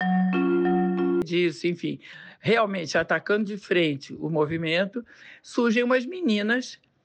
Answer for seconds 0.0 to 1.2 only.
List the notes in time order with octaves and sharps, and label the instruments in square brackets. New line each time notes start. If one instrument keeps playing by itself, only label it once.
[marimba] F#3
C#4 F4
F#3
C#4 F4